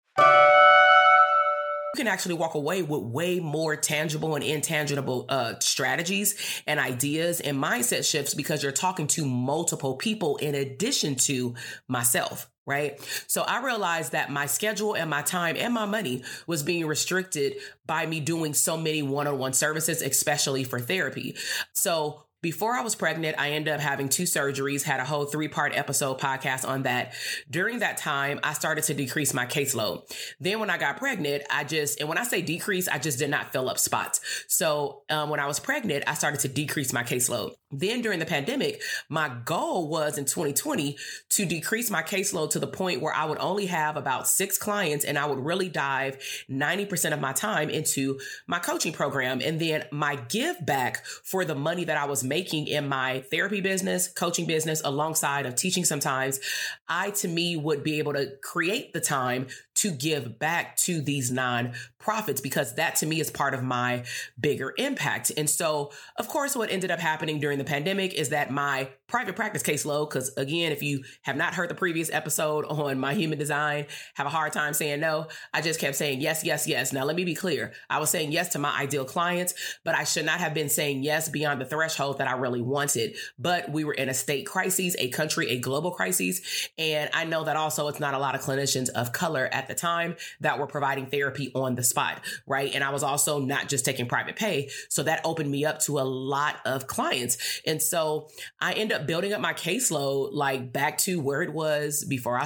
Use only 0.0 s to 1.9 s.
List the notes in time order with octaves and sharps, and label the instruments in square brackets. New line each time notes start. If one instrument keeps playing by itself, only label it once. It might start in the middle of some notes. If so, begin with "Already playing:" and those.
[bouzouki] D5 E5 [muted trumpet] F#5 [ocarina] E6